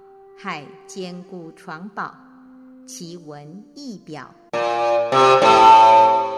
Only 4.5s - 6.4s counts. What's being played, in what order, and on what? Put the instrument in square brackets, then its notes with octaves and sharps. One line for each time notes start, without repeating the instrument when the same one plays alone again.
[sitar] A#2
C3
A2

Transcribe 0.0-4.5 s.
海坚固床宝，其文义表，